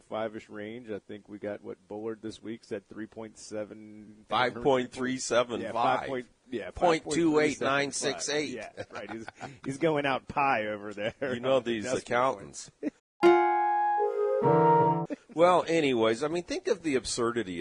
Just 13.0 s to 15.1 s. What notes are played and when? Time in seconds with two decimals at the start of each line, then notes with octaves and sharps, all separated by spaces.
13.23 F4 F#5 G#5
13.99 G#4 A#4 C5
14.42 D3 E3 A#4 A#5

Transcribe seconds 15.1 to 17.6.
well, anyways, I mean, think of the absurdity